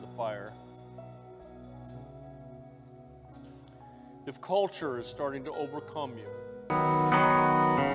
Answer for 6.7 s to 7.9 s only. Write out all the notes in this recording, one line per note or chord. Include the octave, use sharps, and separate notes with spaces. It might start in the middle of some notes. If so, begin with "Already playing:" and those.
Already playing: D#3 F#3 B3
D#3 F#3 B3
C#3